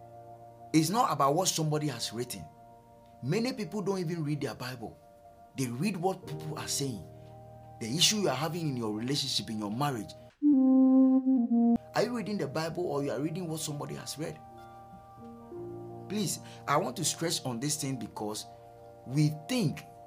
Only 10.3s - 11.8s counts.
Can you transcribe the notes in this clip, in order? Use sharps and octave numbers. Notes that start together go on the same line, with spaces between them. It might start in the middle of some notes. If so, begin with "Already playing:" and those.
D4
C4
C4
A#3
A#3